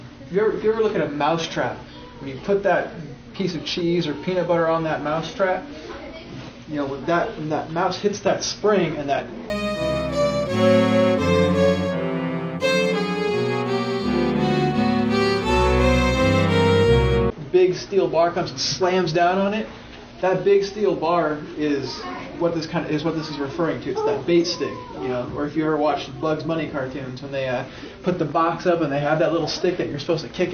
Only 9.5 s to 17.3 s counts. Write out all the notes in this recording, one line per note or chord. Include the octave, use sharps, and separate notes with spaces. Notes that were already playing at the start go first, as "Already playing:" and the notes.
Already playing: C2 G#3 D#5
C#2 C3 E3
D5
A2 F#3 A3 C4 C#5
F#2 D3 F3 C5
C#5
F2 C3 E3
F2 D3 F#3 C5
G#4
B2 F#3 A#3
G4
D2 D3 F3 G#3 B3
F#4
A2 F#3 B3 F#4
G4
C2 B2 F#3 B3 A4
C5
G2 E3 G#3 C4
A#4
C2 A#2 F#3 A#3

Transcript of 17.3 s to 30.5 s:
big steel bar comes and slams down on it, that big steel bar is what this kind of is what this is referring to. It's that bait stick, you know. Or if you ever watched Bugs Bunny cartoons, when they uh, put the box up and they have that little stick that you're supposed to kick